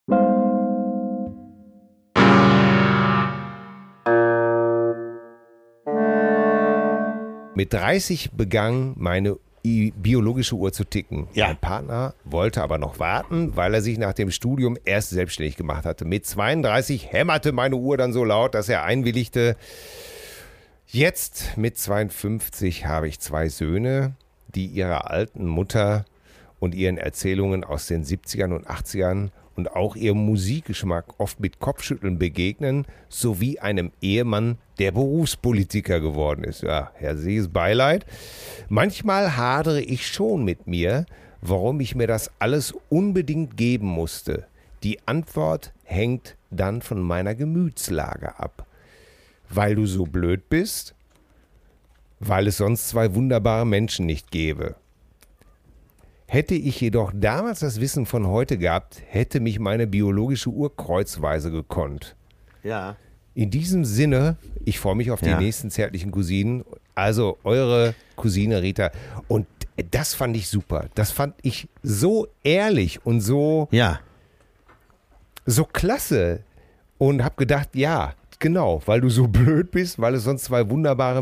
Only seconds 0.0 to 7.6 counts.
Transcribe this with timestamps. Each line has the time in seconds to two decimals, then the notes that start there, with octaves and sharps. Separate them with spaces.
0.08 G3 G#3 B3 D#4 C5 F5
2.16 F#2 A#2 C#3 G3
4.06 A#2
5.87 D3 G#3 A3